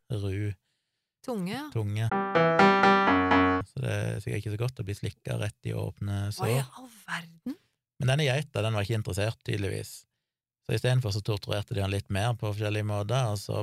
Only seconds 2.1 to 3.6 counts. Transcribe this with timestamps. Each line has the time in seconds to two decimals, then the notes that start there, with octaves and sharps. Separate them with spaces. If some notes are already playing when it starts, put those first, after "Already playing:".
2.11 G3
2.35 E3
2.59 G3
2.83 G3
3.07 F#2
3.31 F#2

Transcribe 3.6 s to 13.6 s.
så det er sikkert ikke så godt å bli slikka rett i åpne sår. all verden? Men denne geita, den var ikke interessert, tydeligvis. Så istedenfor så torturerte de han litt mer på forskjellige måter, og så